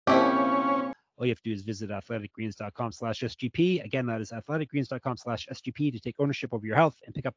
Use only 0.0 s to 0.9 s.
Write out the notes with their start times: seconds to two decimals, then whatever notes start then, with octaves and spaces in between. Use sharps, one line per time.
0.07 F3 A#3 C4 C#4 E4 G4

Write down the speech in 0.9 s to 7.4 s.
All you have to do is visit athleticgreens.com slash SGP. Again, that is athleticgreens.com slash SGP to take ownership over your health and pick up